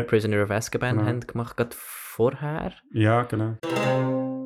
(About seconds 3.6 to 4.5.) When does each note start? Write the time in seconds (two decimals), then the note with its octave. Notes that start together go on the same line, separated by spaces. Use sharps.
3.63 E3
3.70 C3
3.76 G#3
3.83 C3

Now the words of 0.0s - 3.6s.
The Prisoner of Azkaban Genau. haben gemacht, gerade vorher. Ja, genau.